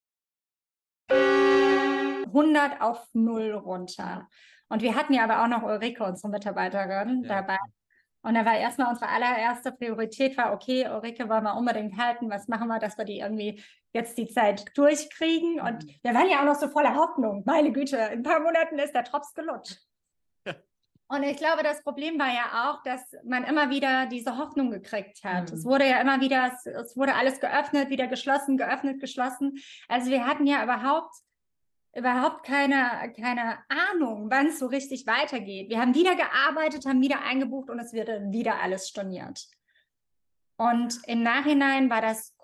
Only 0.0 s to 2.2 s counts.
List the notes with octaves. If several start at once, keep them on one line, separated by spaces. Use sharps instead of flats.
C#4 G4 C5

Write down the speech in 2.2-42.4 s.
100 auf 0 runter. Und wir hatten ja aber auch noch Ulrike, unsere Mitarbeiterin, ja. dabei. Und da war erstmal unsere allererste Priorität war, okay, Ulrike wollen wir unbedingt halten. Was machen wir, dass wir die irgendwie jetzt die Zeit durchkriegen? Und wir waren ja auch noch so voller Hoffnung. Meine Güte, in ein paar Monaten ist der Drops gelutscht. Und ich glaube, das Problem war ja auch, dass man immer wieder diese Hoffnung gekriegt hat. Mhm. Es wurde ja immer wieder, es, es, wurde alles geöffnet, wieder geschlossen, geöffnet, geschlossen. Also wir hatten ja überhaupt überhaupt keine, keine Ahnung, wann es so richtig weitergeht. Wir haben wieder gearbeitet, haben wieder eingebucht und es wird wieder alles storniert. Und im Nachhinein war das